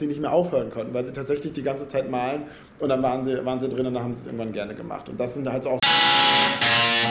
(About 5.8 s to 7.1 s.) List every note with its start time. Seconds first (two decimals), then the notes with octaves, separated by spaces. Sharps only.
5.83 C#4 B4
6.62 A#2